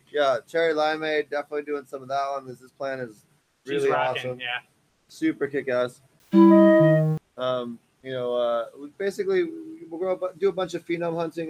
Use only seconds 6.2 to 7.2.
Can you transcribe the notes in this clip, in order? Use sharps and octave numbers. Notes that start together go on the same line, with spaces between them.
G3 E4
D#5
D#3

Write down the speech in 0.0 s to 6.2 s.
limeade. Yeah, cherry limeade. Definitely doing some of that one. This this plant is She's really rocking. awesome. Yeah. super kick ass.